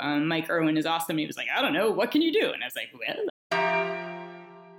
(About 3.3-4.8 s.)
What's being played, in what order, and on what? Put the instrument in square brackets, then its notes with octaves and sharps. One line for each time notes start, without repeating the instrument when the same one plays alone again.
[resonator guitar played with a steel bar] F3 G4 E5 A#5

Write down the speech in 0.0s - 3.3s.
um, Mike Irwin, is awesome. He was like, "I don't know. What can you do?" And I was like, "Well,